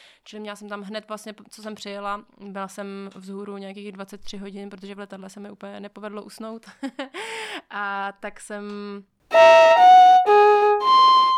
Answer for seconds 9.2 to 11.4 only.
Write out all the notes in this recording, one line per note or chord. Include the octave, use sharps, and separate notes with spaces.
E5 A#5
F#5
G#4
C6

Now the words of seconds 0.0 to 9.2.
Čili měla jsem tam hned vlastně, co jsem přijela, byla jsem vzhůru nějakých 23 hodin, protože v letadle se mi úplně nepovedlo usnout. a tak jsem